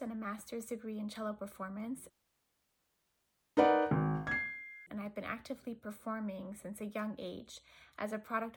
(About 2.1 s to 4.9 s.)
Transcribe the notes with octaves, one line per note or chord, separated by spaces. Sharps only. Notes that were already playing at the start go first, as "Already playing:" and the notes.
D#4 A#4 B4 D5 F#5
G#1
G#6 C7